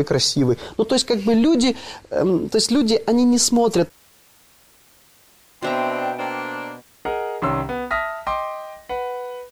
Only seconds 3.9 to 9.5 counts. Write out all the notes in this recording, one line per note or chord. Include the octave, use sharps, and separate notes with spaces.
B2 C4 D4 E5 G5 A#5
A#3 C4 D4
G#4 A#4 D#5 F#5
C2 D#3 C#4 C6 E6
B3
E5 A5 D#6 F6 A#6 B6
D#5 G5 C6 D6
B4 F#5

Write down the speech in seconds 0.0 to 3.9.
красивый. Ну, то есть, как бы люди, эм, то есть, люди, они не смотрят.